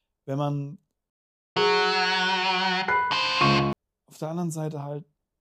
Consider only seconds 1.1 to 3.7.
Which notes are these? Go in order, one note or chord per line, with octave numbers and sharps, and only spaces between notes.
F#3 G#4
B5 F#6 C7
D3 C5
C#2 C#6 D#7